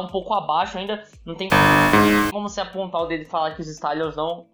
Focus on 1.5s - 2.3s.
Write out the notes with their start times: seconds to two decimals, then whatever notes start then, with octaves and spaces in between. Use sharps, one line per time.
1.52 G1
1.93 G#2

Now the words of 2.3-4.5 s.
como se apontar o dedo e falar que os Stallions não,